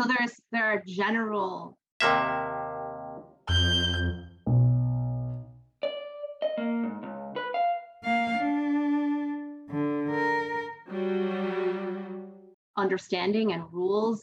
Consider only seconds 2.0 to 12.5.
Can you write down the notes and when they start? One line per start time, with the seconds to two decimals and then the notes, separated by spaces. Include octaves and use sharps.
2.01 D#2 C3 A#3 E5
3.49 F2 G6
4.46 B1
5.83 D5
6.42 D#5
6.58 A#3
6.83 G#2
7.03 C#2
7.36 B4
7.54 F5
8.04 A#3 F5
8.38 D4
9.70 D3
10.10 A#4
10.89 F#3 G3 F#4